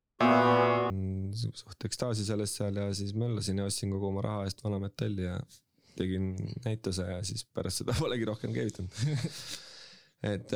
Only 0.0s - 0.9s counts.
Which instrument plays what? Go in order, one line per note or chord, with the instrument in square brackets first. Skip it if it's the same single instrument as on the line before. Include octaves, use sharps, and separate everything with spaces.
[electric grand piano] A#2 [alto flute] B3 [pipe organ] F#4 C#6 [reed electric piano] D5 E5 G#5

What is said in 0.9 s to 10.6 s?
suht ekstaasi sellest seal ja siis möllasin ja ostsin kogu oma raha eest vana metalli ja tegin näituse ja siis pärast seda polegi rohkem keevitanud et